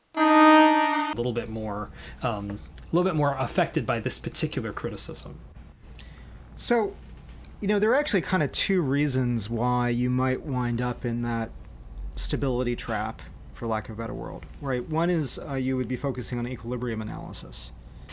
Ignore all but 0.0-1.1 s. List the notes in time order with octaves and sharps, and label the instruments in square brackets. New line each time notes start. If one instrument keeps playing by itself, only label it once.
[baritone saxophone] D4 [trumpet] D#4
[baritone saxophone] D#4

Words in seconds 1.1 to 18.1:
little bit more, um, a little bit more affected by this particular criticism. So, you know, there are actually kind of two reasons why you might wind up in that stability trap, for lack of a better word. Right. One is uh, you would be focusing on equilibrium analysis.